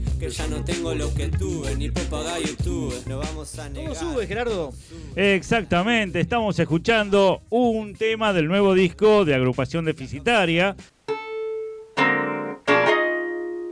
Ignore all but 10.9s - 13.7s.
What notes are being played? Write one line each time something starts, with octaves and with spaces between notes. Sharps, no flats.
A4
D3 F#3 G#3 A#3 C4 A#4
B2 F3 A#3 D4 G#4 A5
D#4 F4 G#4 D#5